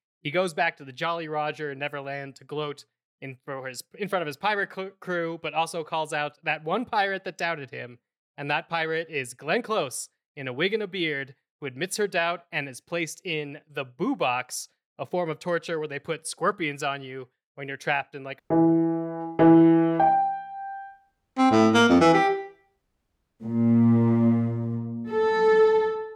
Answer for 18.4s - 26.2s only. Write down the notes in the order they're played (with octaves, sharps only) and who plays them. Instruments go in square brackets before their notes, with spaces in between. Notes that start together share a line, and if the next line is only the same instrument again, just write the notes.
[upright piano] E3
E3
G5
[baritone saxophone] C4
A2
A#3
F2
E3
G4
[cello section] A#2
A4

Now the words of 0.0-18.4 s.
he goes back to the Jolly Roger in Neverland to gloat in, his, in front of his pirate cl- crew, but also calls out that one pirate that doubted him. And that pirate is Glenn Close in a wig and a beard who admits her doubt and is placed in the boo box, a form of torture where they put scorpions on you when you're trapped in like